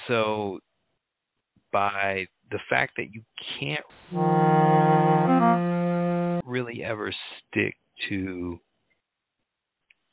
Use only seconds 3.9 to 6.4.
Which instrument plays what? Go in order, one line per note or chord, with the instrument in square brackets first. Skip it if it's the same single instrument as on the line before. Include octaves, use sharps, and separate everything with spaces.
[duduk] D#3 [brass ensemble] F3
[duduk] C4
A#3